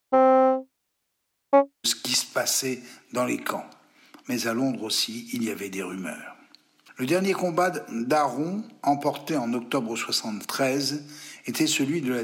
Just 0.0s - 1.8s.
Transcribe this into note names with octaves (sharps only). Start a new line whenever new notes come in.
C4
C#4